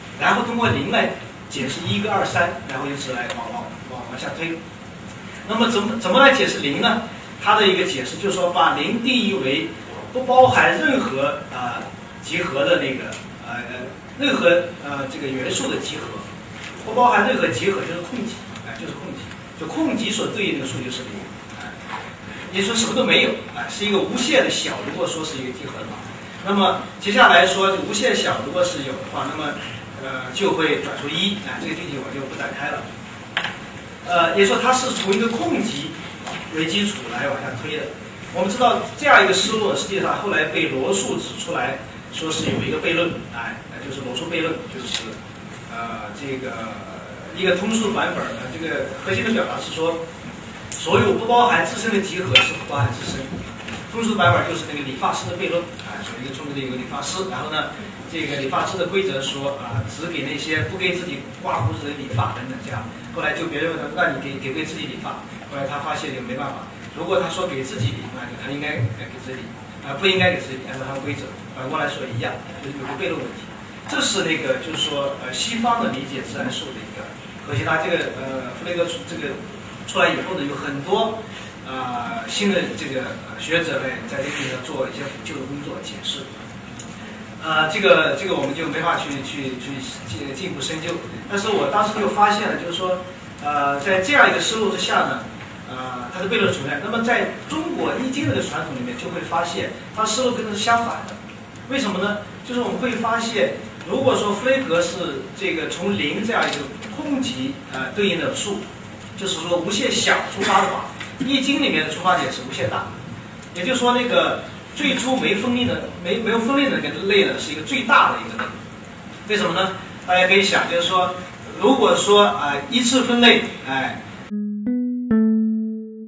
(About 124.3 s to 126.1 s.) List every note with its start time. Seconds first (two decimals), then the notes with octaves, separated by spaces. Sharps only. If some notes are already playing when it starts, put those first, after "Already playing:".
Already playing: G#3
124.67 B3
125.11 A3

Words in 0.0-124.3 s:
然后通过零来解释一、个二、三，然后一直来往往往往下推。那么怎么怎么来解释零呢？它的一个解释就是说，把零定义为不包含任何啊集合的那个呃任何呃这个元素的集合，不包含任何集合就是空集，哎就是空集，就空集所对应的数就是零，哎，也说什么都没有，哎是一个无限的小，如果说是一个集合的话，那么接下来说无限小如果是有的话，那么呃就会转出一，哎这个具体我就不展开了，呃也说它是从一个空集。为基础来往下推的，我们知道这样一个思路，实际上后来被罗素指出来说是有一个悖论，哎，那就是罗素悖论，就是呃这个一个通俗版本的这个核心的表达是说，所有不包含自身的集合是不包含自身。通俗版本就是那个理发师的悖论，啊，说一个聪明的一个理发师，然后呢，这个理发师的规则说啊，只给那些不给自己刮胡子的理发等等这样。后来就别人问他，那你给给不给自己理发？后来他发现就没办法。如果他说给自己理，那就他应该给自己理，啊不应该给自己，按照他的规则。反过来说一样，就有个悖论问题。这是那个就是说呃西方的理解自然数的一个核心。他这个呃弗雷格这个出来以后呢，有很多啊新的这个学者呢在这里面做一些补救的工作解释。啊这个这个我们就没法去去去进进一步深究。但是我当时就发现了，就是说呃在这样一个思路之下呢。呃，它的悖论存在。那么，在中国易经这个传统里面，就会发现它思路跟它是相反的。为什么呢？就是我们会发现，如果说飞格是这个从零这样一个空集呃对应的数，就是说无限小出发的话，易经里面的出发点是无限大。也就是说，那个最初没分类的、没没有分类的那个类呢，是一个最大的一个类。为什么呢？大家可以想，就是说，如果说啊一次分类，哎。